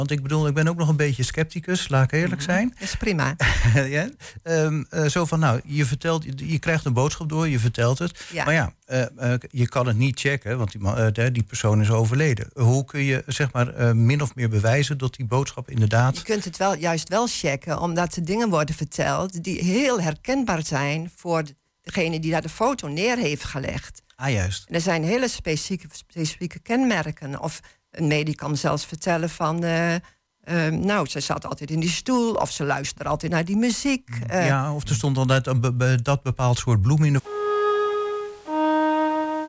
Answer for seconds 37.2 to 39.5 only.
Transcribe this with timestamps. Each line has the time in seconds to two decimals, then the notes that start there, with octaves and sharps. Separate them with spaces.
37.31 G#4
38.49 D#4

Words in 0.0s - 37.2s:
Want ik bedoel, ik ben ook nog een beetje scepticus, laat ik eerlijk zijn. Dat is prima. ja? Ehm, eh, zo van, nou, je, vertelt, je, krijgt een boodschap door, je vertelt het. Ja. Maar ja, eh, eh, je kan het niet checken, want die, die persoon is overleden. Hoe kun je, zeg maar, min of meer bewijzen dat die boodschap inderdaad... Je kunt het wel, juist wel checken, omdat er dingen worden verteld die heel herkenbaar zijn voor degene die daar de foto neer heeft gelegd. Ah, juist. En er zijn hele specifieke, specifieke kenmerken. Of een medisch kan zelfs vertellen van, eh, nou, ze zat altijd in die stoel, of ze luisterde altijd naar die muziek. eh, ja, of er stond dat, een be- be- dat bepaald soort bloem in de